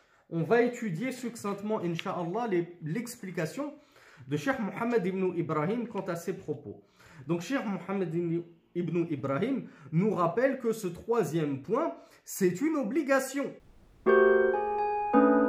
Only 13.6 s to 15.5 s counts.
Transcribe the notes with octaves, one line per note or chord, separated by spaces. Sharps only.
A3 F#4 G4 A#4 C5 G6
G#4 G#5
G#5
A3 C#4 D4 B4 D#6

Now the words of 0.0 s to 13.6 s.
on va étudier succinctement, Inch'Allah, l'explication de Cheikh Mohammed ibn Ibrahim quant à ses propos. Donc Cheikh Mohammed ibn Ibrahim nous rappelle que ce troisième point, c'est une obligation.